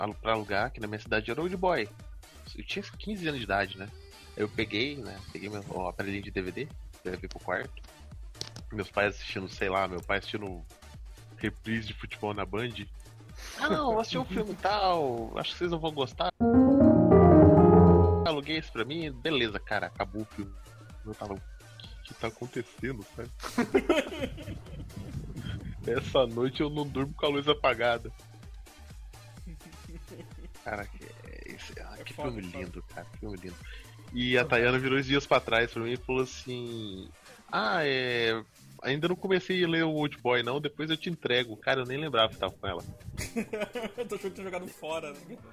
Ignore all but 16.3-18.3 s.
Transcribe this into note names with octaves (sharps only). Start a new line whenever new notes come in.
A#3
C4
C#4
A#2 D#4
F3
F2 G4
F4
D#3 D#4
G2 G#4
F3 G#4
F2
F2